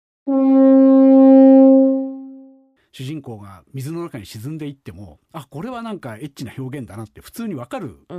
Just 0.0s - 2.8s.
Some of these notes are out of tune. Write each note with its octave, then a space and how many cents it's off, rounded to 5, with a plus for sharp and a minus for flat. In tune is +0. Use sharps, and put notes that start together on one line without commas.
C4 +35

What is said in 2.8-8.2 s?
主人公が水の中に沈んでいっても、あ、これはなんかエッチな表現だなって普通にわかる